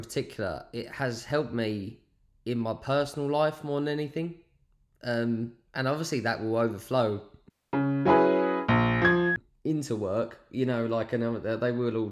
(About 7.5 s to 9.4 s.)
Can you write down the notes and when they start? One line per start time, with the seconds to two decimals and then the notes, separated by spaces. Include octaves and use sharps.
7.73 C#3
8.05 F#3 C#4 E4 G#4 B4
8.68 A#1
9.02 F3 G#6